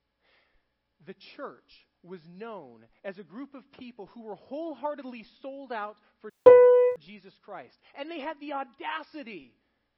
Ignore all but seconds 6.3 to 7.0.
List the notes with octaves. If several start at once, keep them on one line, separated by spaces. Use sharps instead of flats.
B4